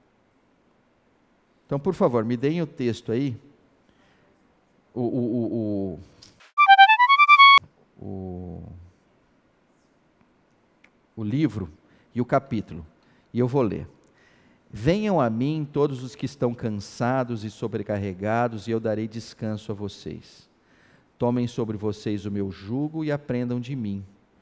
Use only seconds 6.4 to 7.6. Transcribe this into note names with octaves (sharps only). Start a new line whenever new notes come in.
D6
G5
G5
A5
B5
C#6
D6
D6
C#6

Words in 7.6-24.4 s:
o, o, o livro e o capítulo. E eu vou ler. Venham a mim todos os que estão cansados e sobrecarregados, e eu darei descanso a vocês. Tomem sobre vocês o meu jugo e aprendam de mim